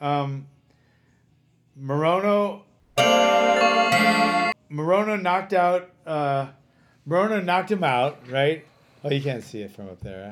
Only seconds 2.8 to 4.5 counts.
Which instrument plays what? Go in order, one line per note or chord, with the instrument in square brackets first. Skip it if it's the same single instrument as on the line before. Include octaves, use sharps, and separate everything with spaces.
[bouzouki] G3 A3 D4 [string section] A#3 C4 [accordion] F5 [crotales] F7 F#7
[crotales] C#6 A6
[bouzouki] F3 [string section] G#3 A3 D4 [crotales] B6 C7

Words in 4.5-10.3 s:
Morono knocked out. Uh, Morono knocked him out. Right. Oh, you can't see it from up there.